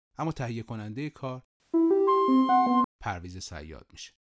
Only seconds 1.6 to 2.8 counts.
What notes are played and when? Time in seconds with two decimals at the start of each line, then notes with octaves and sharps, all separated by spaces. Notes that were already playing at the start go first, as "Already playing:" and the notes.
1.74 E4
1.91 G4
2.07 C6
2.28 C4
2.49 F#5
2.66 B3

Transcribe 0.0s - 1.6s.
اما تهیه کننده کار